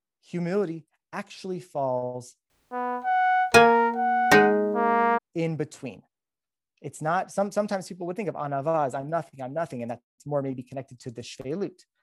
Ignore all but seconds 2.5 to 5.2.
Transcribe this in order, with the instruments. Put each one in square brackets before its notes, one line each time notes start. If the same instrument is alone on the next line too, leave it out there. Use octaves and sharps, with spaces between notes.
[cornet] B3
F#5
[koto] A#3 G#5 [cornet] A#4
[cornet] F#5
[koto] G#3 D#4
[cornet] A#3